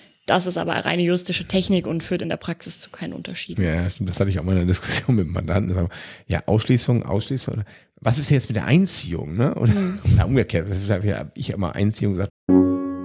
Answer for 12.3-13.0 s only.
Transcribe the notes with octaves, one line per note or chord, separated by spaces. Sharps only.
F#2 C#4